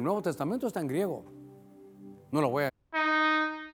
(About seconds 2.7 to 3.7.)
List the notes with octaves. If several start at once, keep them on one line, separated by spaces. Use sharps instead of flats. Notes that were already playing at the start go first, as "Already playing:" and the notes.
D#4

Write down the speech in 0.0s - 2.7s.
el Nuevo Testamento está en griego. No lo voy a